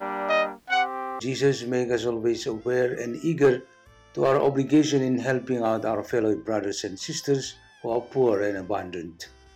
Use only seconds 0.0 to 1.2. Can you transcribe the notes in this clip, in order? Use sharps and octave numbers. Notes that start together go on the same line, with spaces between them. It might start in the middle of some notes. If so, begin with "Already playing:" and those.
Already playing: G3 A#3 D4
D#5
C4 G4 F#5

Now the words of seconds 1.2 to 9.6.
Jesus, make us always aware and eager to our obligation in helping out our fellow brothers and sisters who are poor and abandoned.